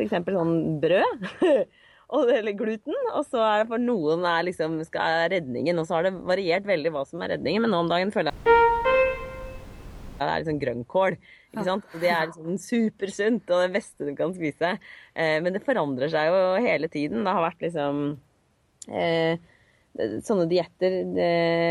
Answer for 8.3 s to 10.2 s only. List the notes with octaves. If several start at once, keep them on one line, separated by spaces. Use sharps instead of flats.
A#4
C5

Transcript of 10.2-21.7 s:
jeg det er liksom grønnkål. Ikke sant? Det er liksom supersunt og det beste du kan spise. Eh, men det forandrer seg jo hele tiden. Det har vært liksom eh, sånne dietter